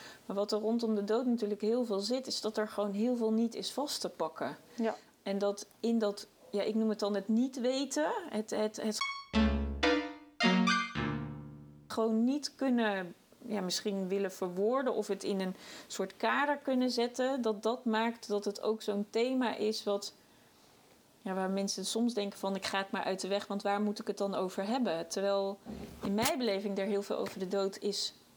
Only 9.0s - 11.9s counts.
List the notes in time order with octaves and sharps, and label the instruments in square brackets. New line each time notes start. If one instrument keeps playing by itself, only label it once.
[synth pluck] C#6
C#2 A3
D4 D#4 B4 F5
F#3 A#3 D#5 F5
D6 D#6 F#6 G6 C7
D2 A#2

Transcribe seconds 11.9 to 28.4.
gewoon niet kunnen, ja, misschien willen verwoorden of het in een soort kader kunnen zetten, dat dat maakt dat het ook zo'n thema is wat, ja, waar mensen soms denken van ik ga het maar uit de weg, want waar moet ik het dan over hebben? Terwijl in mijn beleving er heel veel over de dood is